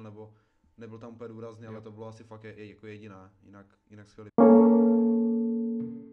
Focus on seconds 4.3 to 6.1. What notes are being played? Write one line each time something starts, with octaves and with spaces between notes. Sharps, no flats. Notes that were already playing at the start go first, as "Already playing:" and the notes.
A#3 C#4 A4